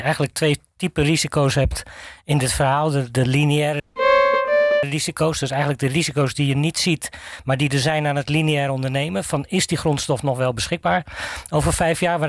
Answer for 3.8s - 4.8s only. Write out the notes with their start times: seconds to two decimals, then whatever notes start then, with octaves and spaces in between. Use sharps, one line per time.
3.98 C5 C#5
4.47 D5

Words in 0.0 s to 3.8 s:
eigenlijk twee type risico's hebt in dit verhaal. De, lineaire